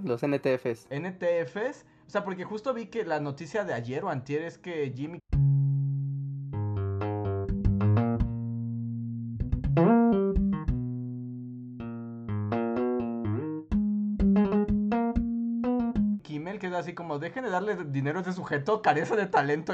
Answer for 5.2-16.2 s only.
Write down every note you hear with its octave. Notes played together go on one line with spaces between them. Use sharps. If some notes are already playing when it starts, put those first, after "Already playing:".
C#3
G#2
G2
G#2
G2
G2
G2
G#2
A#2
A#2
B2
B2
C#3
E3
A#3
G3
G3
D#3
B2
A#2
G#2
A#2
B2
A#2
G#2
D#3
G#3
G3
G#3
G3
G#3
G#3
A#3
A#3
B3
A#3
G#3